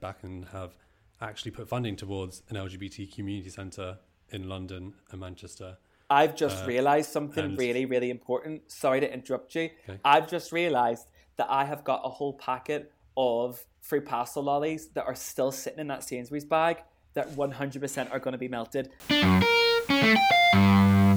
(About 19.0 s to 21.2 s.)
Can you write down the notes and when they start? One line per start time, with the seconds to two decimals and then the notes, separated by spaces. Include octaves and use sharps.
19.11 D4
19.22 F#2
19.42 A#4
19.90 C#4
20.03 A3
20.16 G5
20.31 F5
20.53 G2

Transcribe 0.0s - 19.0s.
back and have actually put funding towards an LGBT community centre in London and Manchester. I've just uh, realised something and- really, really important. Sorry to interrupt you. Okay. I've just realised that I have got a whole packet of fruit pastille lollies that are still sitting in that Sainsbury's bag that 100% are going to be melted.